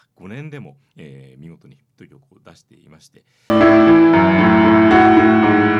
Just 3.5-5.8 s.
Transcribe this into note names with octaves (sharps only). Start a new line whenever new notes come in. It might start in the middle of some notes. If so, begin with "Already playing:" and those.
Already playing: A2 D5
A2 E4
E3
F#2
A2
A2
A2 F#4
A2
G#2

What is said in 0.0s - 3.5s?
年でも、えー、見事にヒット曲を出していまして、